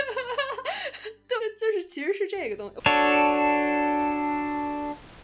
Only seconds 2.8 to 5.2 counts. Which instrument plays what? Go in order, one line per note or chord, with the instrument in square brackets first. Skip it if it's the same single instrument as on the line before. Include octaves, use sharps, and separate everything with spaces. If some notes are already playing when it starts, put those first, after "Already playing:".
[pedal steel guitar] D4 F#4 A4 C#5